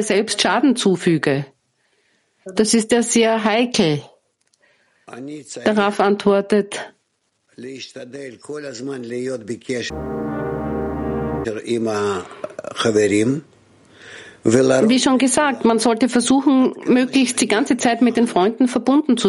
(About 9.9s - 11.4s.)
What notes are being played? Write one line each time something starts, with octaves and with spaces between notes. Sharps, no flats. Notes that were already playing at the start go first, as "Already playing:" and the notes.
Already playing: D2 C3 D#3
D4
C4
A#3